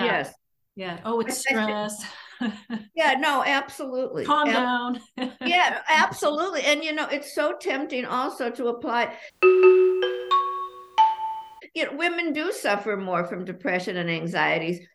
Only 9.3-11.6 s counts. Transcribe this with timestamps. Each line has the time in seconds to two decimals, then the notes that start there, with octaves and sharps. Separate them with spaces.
9.43 F#4
9.63 F#4
10.02 B4
10.31 C#6
10.98 A5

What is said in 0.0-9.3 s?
Yes. Yeah. Oh, it's stress. yeah, no, absolutely. Calm down. yeah, absolutely. And you know, it's so tempting also to apply.